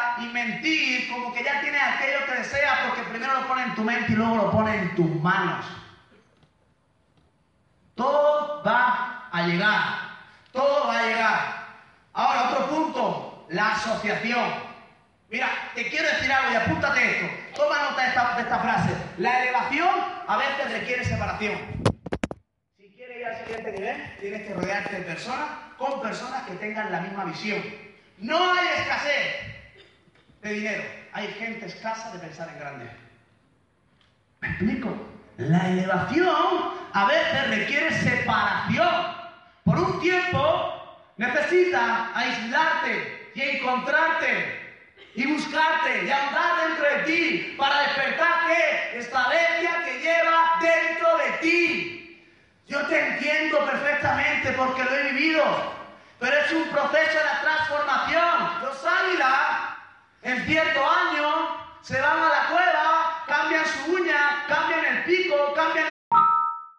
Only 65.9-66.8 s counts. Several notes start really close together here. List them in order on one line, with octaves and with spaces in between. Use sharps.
A#5 E6 D#6